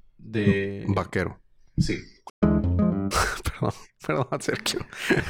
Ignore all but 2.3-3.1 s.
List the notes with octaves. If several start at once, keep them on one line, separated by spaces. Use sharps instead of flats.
D2 D3 E3 G#3
F2
F3 G#3
G2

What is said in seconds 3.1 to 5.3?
Perdón, perdón, Sergio.